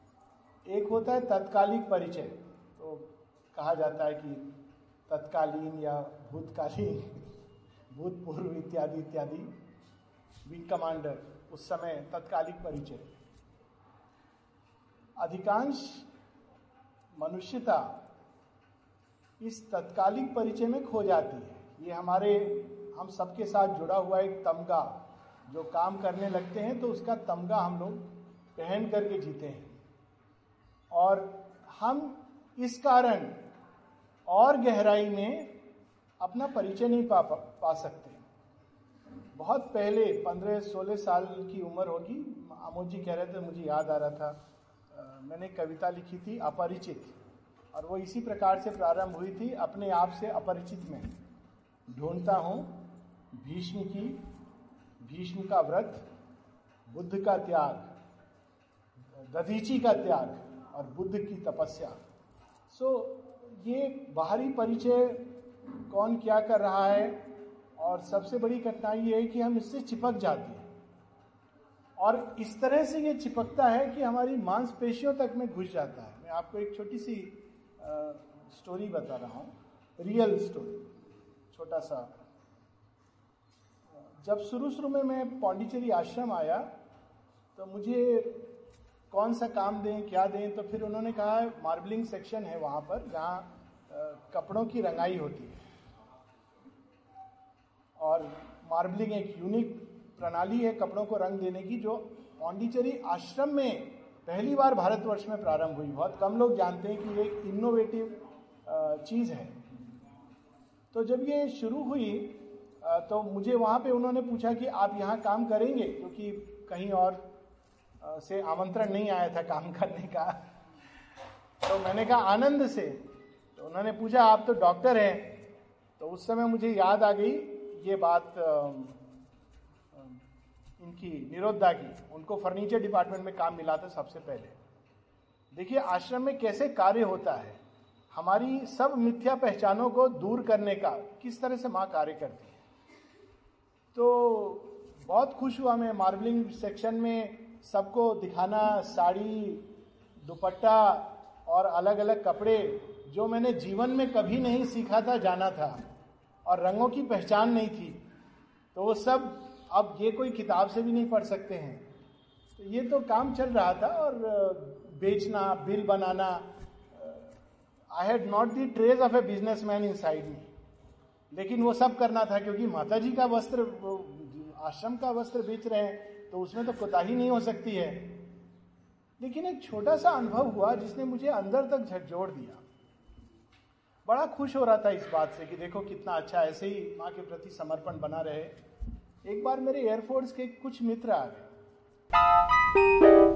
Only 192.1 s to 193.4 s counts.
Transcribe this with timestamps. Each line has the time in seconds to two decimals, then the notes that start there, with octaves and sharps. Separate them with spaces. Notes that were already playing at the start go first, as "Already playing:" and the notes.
192.13 F5 A5 B5 D#6 E6
192.49 B5 D#6 B6
192.75 G4 A#5 D#7
193.01 E4 G4 G#4 D5 D#5 F#5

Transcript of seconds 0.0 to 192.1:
एक होता है तत्कालिक परिचय तो कहा जाता है कि तत्कालीन या भूतकालीन, भूतपूर्व इत्यादि इत्यादि विंग कमांडर, उस समय तत्कालिक परिचय। अधिकांश मनुष्यता इस तत्कालिक परिचय में खो जाती है। ये हमारे, हम सबके साथ जुड़ा हुआ एक तमगा, जो काम करने लगते हैं तो उसका तमगा हम लोग पहन करके जीते हैं। और हम इस कारण और गहराई में अपना परिचय नहीं पा पा सकते। बहुत पहले, पंद्रह सोलह साल की उम्र होगी आमोद जी कह रहे थे, मुझे याद आ रहा था मैंने कविता लिखी थी, अपरिचित। और वो इसी प्रकार से प्रारंभ हुई थी अपने आप से अपरिचित में। ढूंढता हूँ भीष्म की भीष्म का व्रत बुद्ध का त्याग दधीची का त्याग और बुद्ध की तपस्या। सो so, ये बाहरी परिचय कौन क्या कर रहा है? और सबसे बड़ी कठिनाई ये है कि हम इससे चिपक जाते हैं। और इस तरह से ये चिपकता है कि हमारी मांसपेशियों तक में घुस जाता है। मैं आपको एक छोटी सी स्टोरी बता रहा हूँ। रियल स्टोरी छोटा सा। जब शुरू शुरू में मैं पौंडीचेरी आश्रम आया तो मुझे कौन सा काम दें, क्या दें तो फिर उन्होंने कहा मार्बलिंग सेक्शन है वहाँ पर, जहाँ कपड़ों की रंगाई होती है। और मार्बलिंग एक यूनिक प्रणाली है कपड़ों को रंग देने की, जो पौंडीचेरी आश्रम में पहली बार भारतवर्ष में प्रारंभ हुई। बहुत कम लोग जानते हैं कि ये इनोवेटिव चीज़ है। तो जब ये शुरू हुई तो मुझे वहाँ पे उन्होंने पूछा कि आप यहाँ काम करेंगे? क्योंकि कहीं और से आमंत्रण नहीं आया था काम करने का। तो मैंने कहा, आनंद से। तो उन्होंने पूछा, आप तो डॉक्टर हैं। तो उस समय मुझे याद आ गई ये बात इनकी निरोधा की, उनको फर्नीचर डिपार्टमेंट में काम मिला था सबसे पहले। देखिए, आश्रम में कैसे कार्य होता है? हमारी सब मिथ्या पहचानों को दूर करने का किस तरह से माँ कार्य करती है? तो बहुत खुश हुआ मैं मार्बलिंग सेक्शन में सबको दिखाना, साड़ी, दुपट्टा और अलग अलग कपड़े, जो मैंने जीवन में कभी नहीं सीखा था, जाना था, और रंगों की पहचान नहीं थी। तो वो सब अब ये कोई किताब से भी नहीं पढ़ सकते हैं। तो ये तो काम चल रहा था और बेचना, bill banana I had not the traits of a business man inside me लेकिन वो सब करना था क्योंकि माता जी का वस्त्र आश्रम का वस्त्र बेच रहे हैं तो उसमें तो कोताही नहीं हो सकती है। लेकिन एक छोटा सा अनुभव हुआ जिसने मुझे अंदर तक झकझोड़ दिया। बड़ा खुश हो रहा था इस बात से कि देखो कितना अच्छा ऐसे ही माँ के प्रति समर्पण बना रहे। एक बार मेरे एयरफोर्स के कुछ मित्र आ गए।